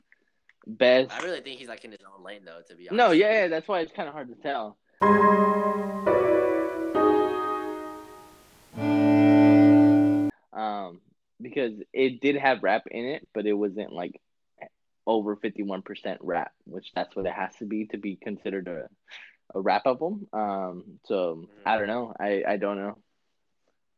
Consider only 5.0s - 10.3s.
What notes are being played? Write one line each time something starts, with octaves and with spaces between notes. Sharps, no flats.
G3 G#3 D#5 C6 G#6
E4 F#4 B4 C#5 D5
D#4 F#4 G#4
A2 D4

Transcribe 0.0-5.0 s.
best. I really think he's like in his own lane though. To be honest. No, yeah, yeah, that's why it's kind of hard to tell.